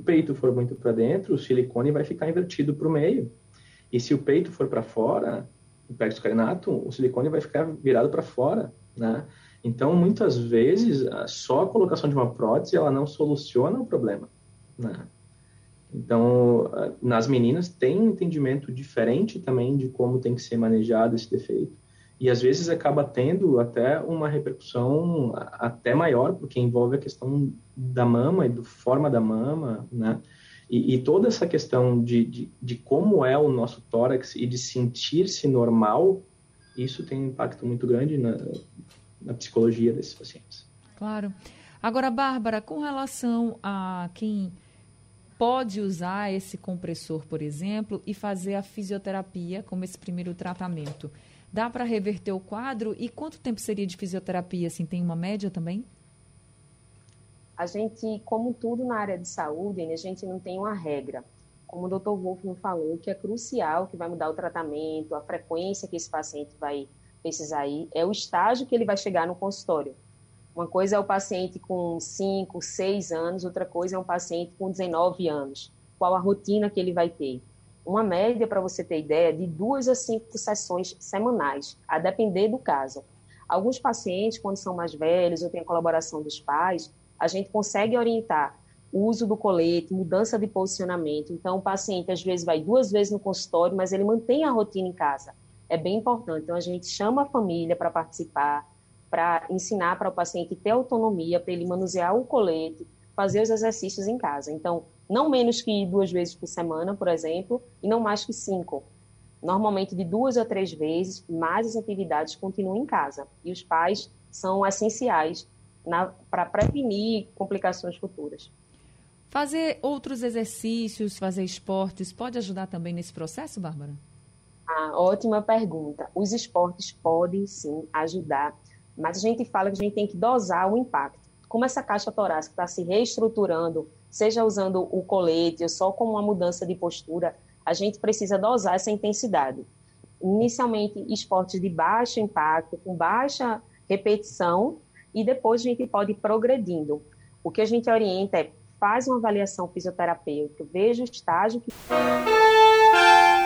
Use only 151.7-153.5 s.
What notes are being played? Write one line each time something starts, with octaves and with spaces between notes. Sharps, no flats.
B2 F3 D#4
A4 A5
F4 G5 A5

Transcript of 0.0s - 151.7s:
peito for muito para dentro, o silicone vai ficar invertido para o meio. E se o peito for para fora, o pectus carinatum, o silicone vai ficar virado para fora, né? Então, muitas vezes, só a colocação de uma prótese, ela não soluciona o problema, né? Então, nas meninas tem um entendimento diferente também de como tem que ser manejado esse defeito. E às vezes acaba tendo até uma repercussão até maior, porque envolve a questão da mama e do forma da mama, né? E, e toda essa questão de, de, de, como é o nosso tórax e de sentir-se normal, isso tem um impacto muito grande na, na psicologia desses pacientes. Claro. Agora, Bárbara, com relação a quem pode usar esse compressor, por exemplo, e fazer a fisioterapia como esse primeiro tratamento. Dá para reverter o quadro? E quanto tempo seria de fisioterapia? Assim, tem uma média também? A gente, como tudo na área de saúde, a gente não tem uma regra. Como o Dr. Wolfman falou, que é crucial, que vai mudar o tratamento, a frequência que esse paciente vai precisar ir, é o estágio que ele vai chegar no consultório. Uma coisa é o paciente com 5, 6 anos, outra coisa é um paciente com 19 anos. Qual a rotina que ele vai ter? Uma média, para você ter ideia, de duas a cinco sessões semanais, a depender do caso. Alguns pacientes, quando são mais velhos ou tem a colaboração dos pais, a gente consegue orientar o uso do colete, mudança de posicionamento. Então, o paciente às vezes vai duas vezes no consultório, mas ele mantém a rotina em casa. É bem importante. Então, a gente chama a família para participar, para ensinar para o paciente ter autonomia, para ele manusear o colete, fazer os exercícios em casa. Então, não menos que duas vezes por semana, por exemplo, e não mais que cinco. Normalmente de duas a três vezes, mas as atividades continuam em casa. E os pais são essenciais para prevenir complicações futuras. Fazer outros exercícios, fazer esportes, pode ajudar também nesse processo, Bárbara? Ah, ótima pergunta. Os esportes podem sim ajudar mas a gente fala que a gente tem que dosar o impacto. Como essa caixa torácica está se reestruturando, seja usando o colete ou só com uma mudança de postura, a gente precisa dosar essa intensidade. Inicialmente, esportes de baixo impacto, com baixa repetição, e depois a gente pode ir progredindo. O que a gente orienta é faz uma avaliação fisioterapêutica, veja o estágio que